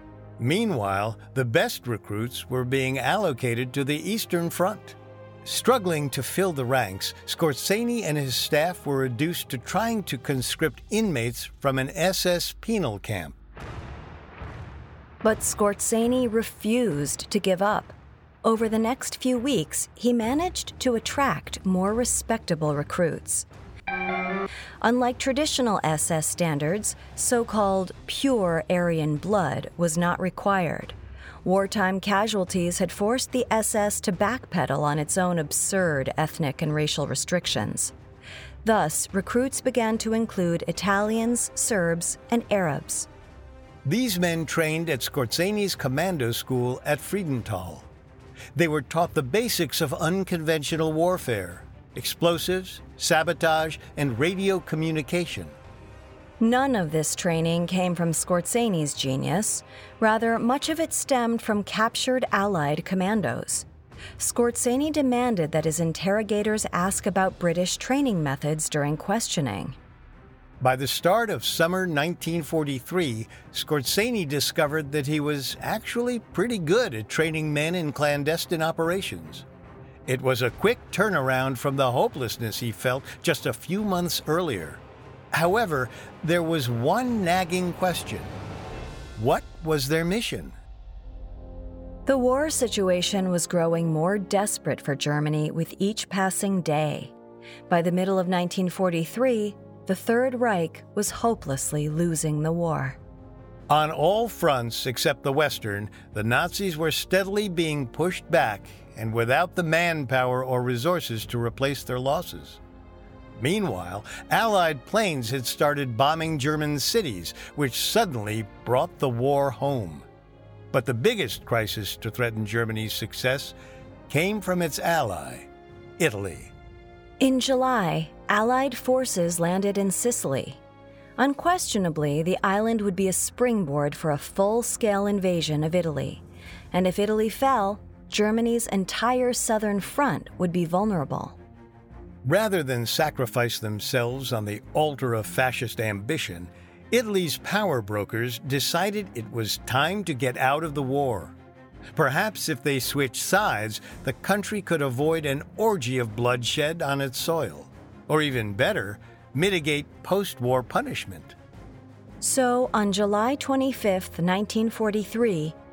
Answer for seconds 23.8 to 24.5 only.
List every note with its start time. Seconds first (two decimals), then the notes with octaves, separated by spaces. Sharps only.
23.88 F#3 G5
24.09 F#3 F5
24.30 G3 D5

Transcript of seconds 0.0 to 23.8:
Meanwhile, the best recruits were being allocated to the Eastern Front. Struggling to fill the ranks, Skorzeny and his staff were reduced to trying to conscript inmates from an SS penal camp. But Skorzeny refused to give up. Over the next few weeks, he managed to attract more respectable recruits.